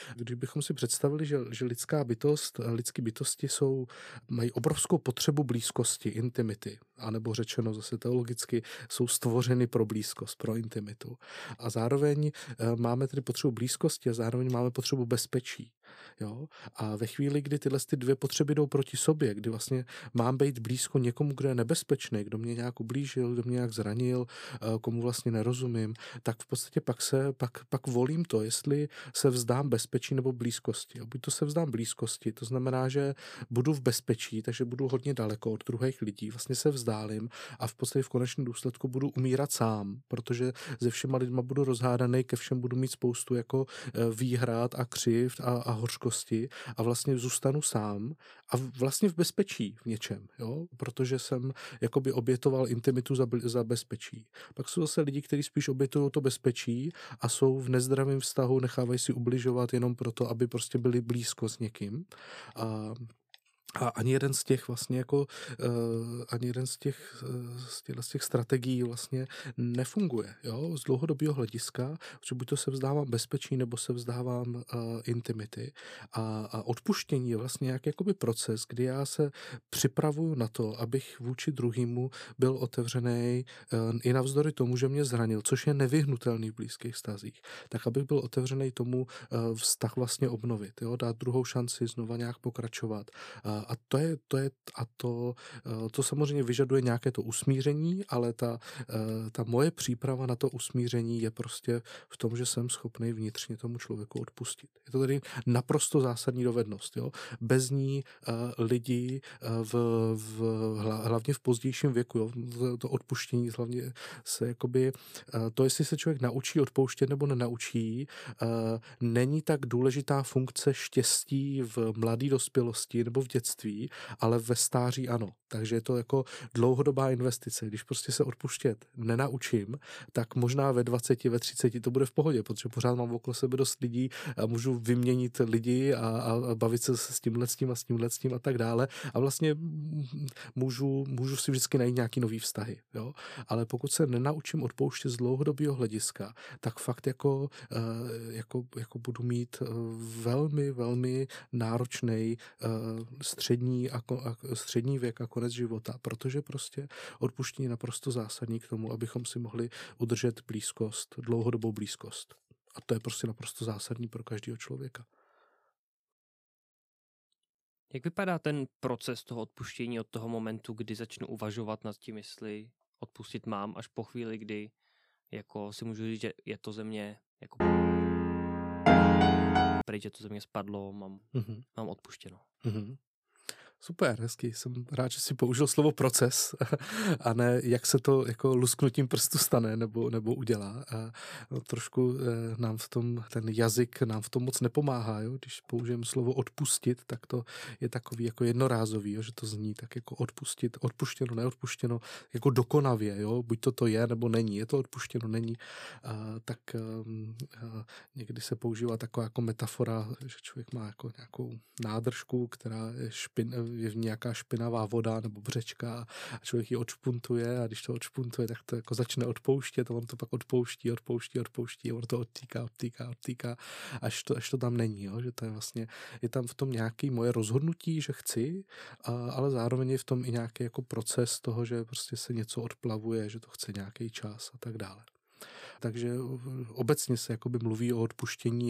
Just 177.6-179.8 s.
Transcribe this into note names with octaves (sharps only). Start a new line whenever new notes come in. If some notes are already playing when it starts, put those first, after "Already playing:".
Already playing: F2 F3 G#3
F2 D#3 G#3 F5
F#5
F#5